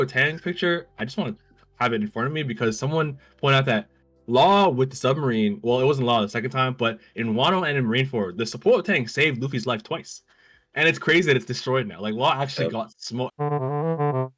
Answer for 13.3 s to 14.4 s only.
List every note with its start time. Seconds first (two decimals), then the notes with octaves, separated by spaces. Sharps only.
13.39 D3
13.50 D3
13.59 C3
13.69 D3
13.83 E3
13.98 D3
14.12 C3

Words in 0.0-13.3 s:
Tang picture, I just want to have it in front of me because someone pointed out that Law with the submarine. Well, it wasn't Law the second time, but in Wano and in Marineford, the support tank saved Luffy's life twice. And it's crazy that it's destroyed now. Like Law actually Yep. got small.